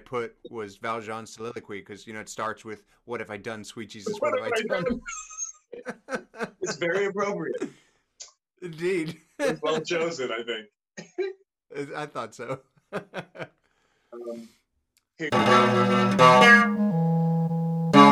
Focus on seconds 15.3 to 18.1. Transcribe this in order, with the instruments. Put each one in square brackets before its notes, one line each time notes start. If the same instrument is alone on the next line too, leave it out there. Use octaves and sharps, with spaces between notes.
[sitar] A#2 [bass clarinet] G#3
[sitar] G#2
A#2
[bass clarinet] G3
[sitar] B2 [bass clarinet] E3
[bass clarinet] G3
[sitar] A#3
[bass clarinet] G#3
G#3
G#3
E3
E3
[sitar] C#3 [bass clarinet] G#3